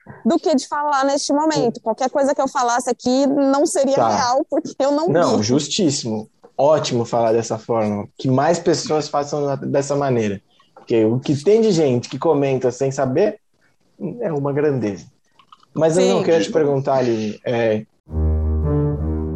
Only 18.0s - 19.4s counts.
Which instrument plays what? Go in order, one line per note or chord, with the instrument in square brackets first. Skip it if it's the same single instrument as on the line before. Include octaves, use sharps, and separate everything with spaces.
[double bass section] D#2
D3
D#2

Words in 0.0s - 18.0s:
do que de falar neste momento. Qualquer coisa que eu falasse aqui não seria tá. real, porque eu não, não vi. Não, justíssimo. Ótimo falar dessa forma. Que mais pessoas façam dessa maneira. Porque o que tem de gente que comenta sem saber é uma grandeza. Mas Sim. eu não quero te perguntar ali, é,